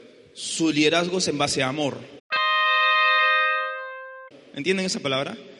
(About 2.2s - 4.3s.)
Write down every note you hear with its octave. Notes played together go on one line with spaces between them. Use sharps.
C5 D#5 C6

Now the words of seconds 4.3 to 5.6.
¿Entienden esa palabra?